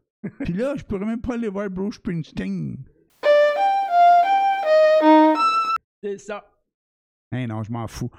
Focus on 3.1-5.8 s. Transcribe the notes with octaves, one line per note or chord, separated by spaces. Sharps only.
D5
G5
F5
G5
D#5
D#4
E6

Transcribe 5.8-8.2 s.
C'est ça. Hey, non, je m'en fous.